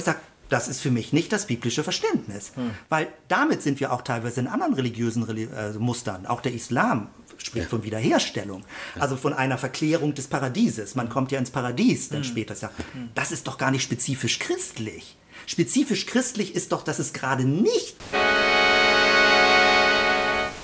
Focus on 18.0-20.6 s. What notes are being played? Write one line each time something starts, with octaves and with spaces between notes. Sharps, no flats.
G#3 A3 C#4 F#4 D#5 F#5